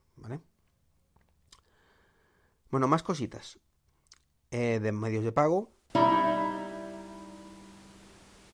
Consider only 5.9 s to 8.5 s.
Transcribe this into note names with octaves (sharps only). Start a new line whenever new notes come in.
G3 D#4 E4 D5 E5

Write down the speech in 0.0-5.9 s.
¿vale? Bueno, más cositas eh, de medios de pago,